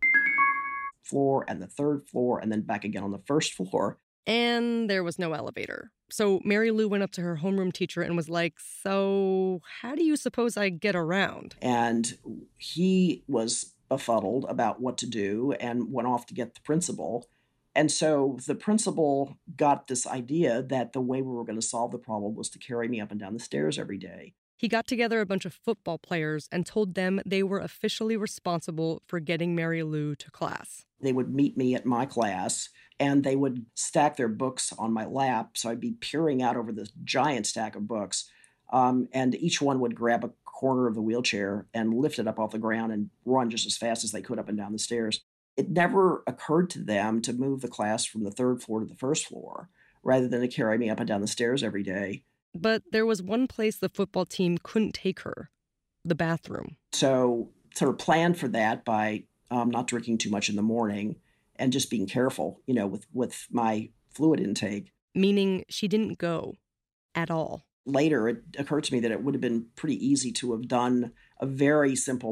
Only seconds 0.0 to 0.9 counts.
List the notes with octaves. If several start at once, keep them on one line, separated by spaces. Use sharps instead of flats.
C7
G#6
C#7
C#6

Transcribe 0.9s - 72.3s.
floor and the third floor, and then back again on the first floor. And there was no elevator. So Mary Lou went up to her homeroom teacher and was like, So, how do you suppose I get around? And he was befuddled about what to do and went off to get the principal. And so the principal got this idea that the way we were going to solve the problem was to carry me up and down the stairs every day. He got together a bunch of football players and told them they were officially responsible for getting Mary Lou to class. They would meet me at my class and they would stack their books on my lap. So I'd be peering out over this giant stack of books. Um, and each one would grab a corner of the wheelchair and lift it up off the ground and run just as fast as they could up and down the stairs. It never occurred to them to move the class from the third floor to the first floor rather than to carry me up and down the stairs every day. But there was one place the football team couldn't take her the bathroom. So, sort of planned for that by um, not drinking too much in the morning and just being careful, you know, with, with my fluid intake. Meaning she didn't go at all. Later, it occurred to me that it would have been pretty easy to have done a very simple